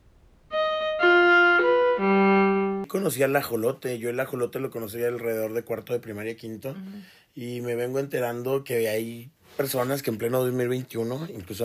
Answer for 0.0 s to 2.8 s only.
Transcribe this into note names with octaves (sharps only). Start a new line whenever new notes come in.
D#5
F4
B4
G3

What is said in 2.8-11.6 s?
conocía el ajolote, yo el ajolote lo conocía alrededor de cuarto de primaria, quinto, y me vengo enterando que hay personas que en pleno 2021, incluso